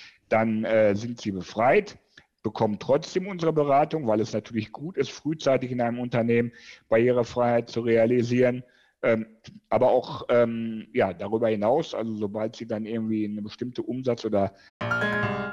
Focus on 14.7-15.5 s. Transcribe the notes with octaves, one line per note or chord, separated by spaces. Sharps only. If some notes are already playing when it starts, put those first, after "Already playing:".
A#1
F6
G#3 G#6
G#6
C2